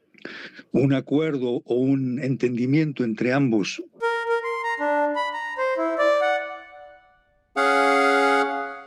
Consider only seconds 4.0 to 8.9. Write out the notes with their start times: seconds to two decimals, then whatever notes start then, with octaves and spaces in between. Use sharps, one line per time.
4.02 A#4
4.29 A#4
4.44 C6
4.63 A#5
4.80 D4
5.16 B5
5.34 A#5
5.58 C5
5.78 E4
5.98 D5
6.21 F#5
7.57 C#4 G#4 F5 F#5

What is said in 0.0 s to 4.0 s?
un acuerdo o un entendimiento entre ambos